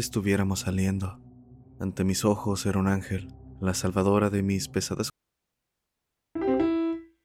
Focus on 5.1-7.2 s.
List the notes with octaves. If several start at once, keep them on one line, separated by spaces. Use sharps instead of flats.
E4
G4
C4
G4
E4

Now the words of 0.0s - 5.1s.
estuviéramos saliendo. Ante mis ojos era un ángel, la salvadora de mis pesadas